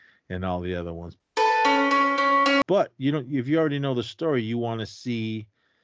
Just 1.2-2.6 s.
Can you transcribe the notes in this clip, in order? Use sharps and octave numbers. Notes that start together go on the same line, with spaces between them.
A4 B4
C#4
C#4
C#4
C#4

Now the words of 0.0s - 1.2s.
in all the other ones.